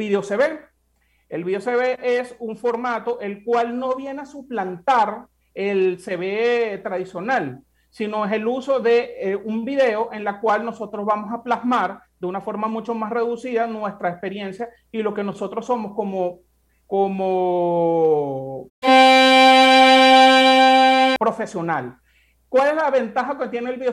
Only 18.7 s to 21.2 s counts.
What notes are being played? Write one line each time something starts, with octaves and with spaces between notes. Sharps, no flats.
C4 G5